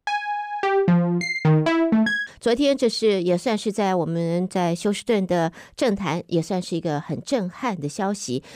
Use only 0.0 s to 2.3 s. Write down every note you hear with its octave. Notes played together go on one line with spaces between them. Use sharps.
G#5
G4
F3
C7
D#3
E4
A3
G#6